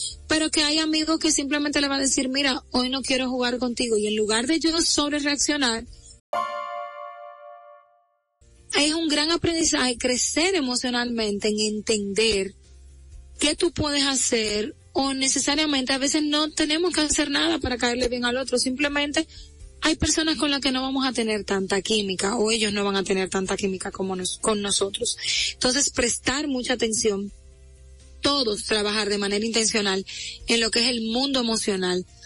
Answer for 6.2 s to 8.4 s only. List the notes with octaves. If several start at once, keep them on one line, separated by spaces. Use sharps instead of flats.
D5 F5 C6 C#6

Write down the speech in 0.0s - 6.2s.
pero que hay amigos que simplemente le va a decir, mira, hoy no quiero jugar contigo y en lugar de yo sobre reaccionar,